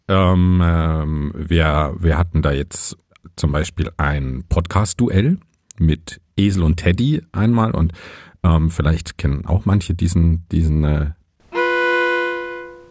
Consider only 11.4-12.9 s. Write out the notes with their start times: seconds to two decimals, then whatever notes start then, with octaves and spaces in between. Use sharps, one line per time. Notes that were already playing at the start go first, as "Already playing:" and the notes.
11.53 F4 B4